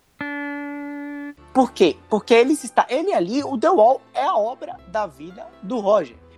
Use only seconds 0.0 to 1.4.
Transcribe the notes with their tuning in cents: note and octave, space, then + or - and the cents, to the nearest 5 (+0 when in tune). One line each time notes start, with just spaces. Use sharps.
D4 -35